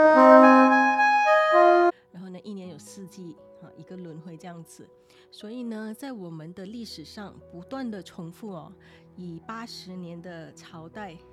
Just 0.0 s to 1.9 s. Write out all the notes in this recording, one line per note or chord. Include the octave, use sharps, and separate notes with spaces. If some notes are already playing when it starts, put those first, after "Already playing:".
Already playing: D#4
C4
G#5
G#5
G#5
D#5
F4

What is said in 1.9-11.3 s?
然后呢一年有四季啊，一个轮回这样子，所以呢在我们的历史上不断的重复哦，以八十年的朝代